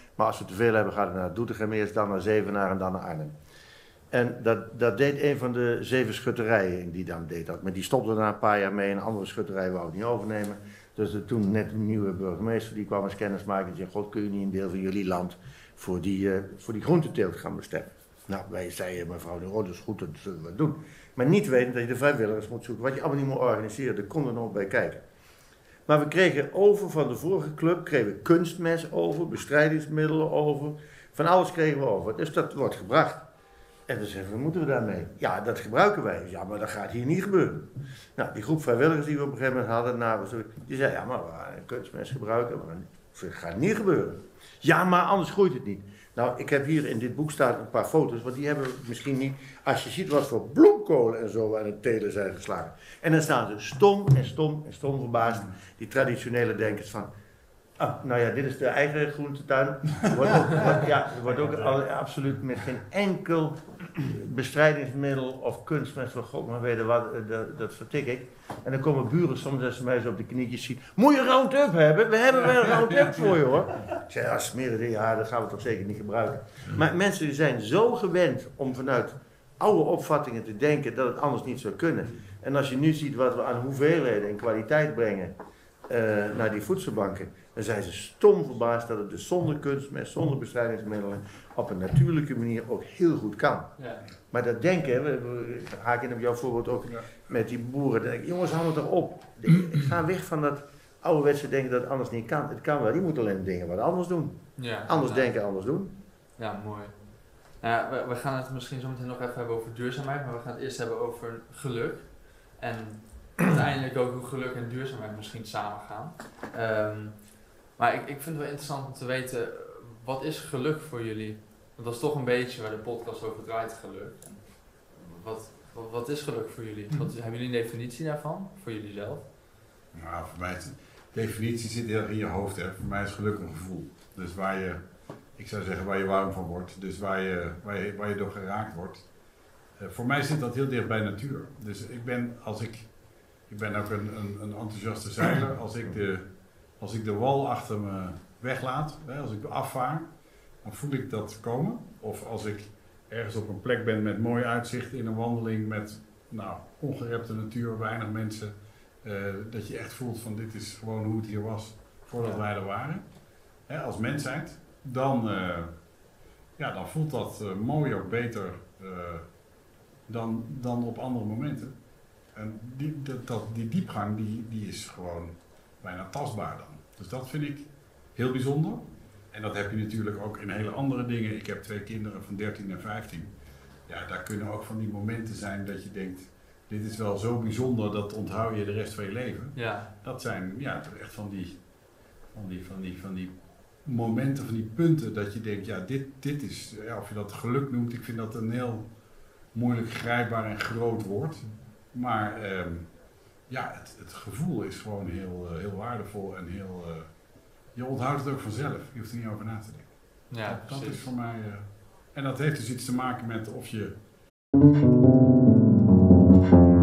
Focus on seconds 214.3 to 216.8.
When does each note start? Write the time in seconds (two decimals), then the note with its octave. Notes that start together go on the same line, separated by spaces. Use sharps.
214.54 C#3
214.61 D3
214.83 B2
215.03 C3
215.24 B2
215.47 A2
215.67 G2
215.88 F#2
216.10 F2
216.30 F#2
216.52 F2